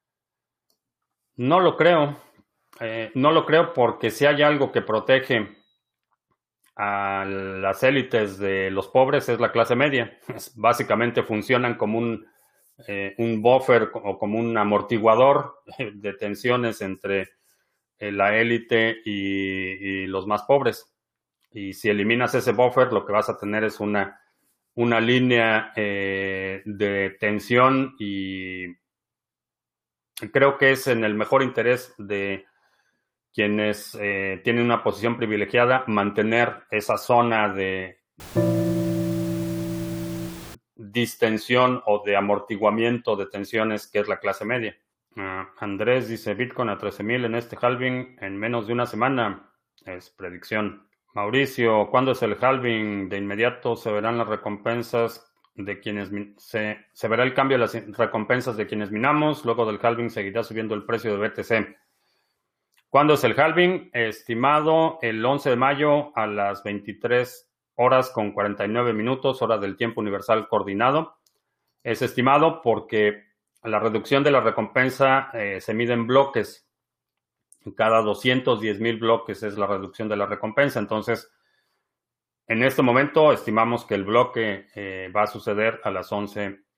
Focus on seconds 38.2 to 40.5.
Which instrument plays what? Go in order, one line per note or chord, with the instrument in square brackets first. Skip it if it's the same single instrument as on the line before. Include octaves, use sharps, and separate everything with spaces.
[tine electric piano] A#2 F3 E4 D5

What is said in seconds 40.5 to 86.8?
distensión o de amortiguamiento de tensiones que es la clase media. Ah, Andrés dice Bitcoin a 13.000 en este halving en menos de una semana. Es predicción. Mauricio, ¿cuándo es el halving? De inmediato se verán las recompensas de quienes se, se verá el cambio de las recompensas de quienes minamos. Luego del halving seguirá subiendo el precio de BTC. ¿Cuándo es el halving? Estimado el 11 de mayo a las 23 horas con 49 minutos, hora del tiempo universal coordinado. Es estimado porque la reducción de la recompensa eh, se mide en bloques. Cada 210 mil bloques es la reducción de la recompensa. Entonces, en este momento estimamos que el bloque eh, va a suceder a las 11,